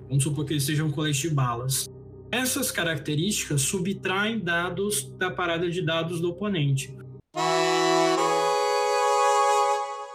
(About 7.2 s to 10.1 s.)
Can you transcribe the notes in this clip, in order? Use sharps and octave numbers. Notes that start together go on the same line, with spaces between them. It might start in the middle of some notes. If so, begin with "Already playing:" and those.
E3 E4 F#4
G#4 B4 C#5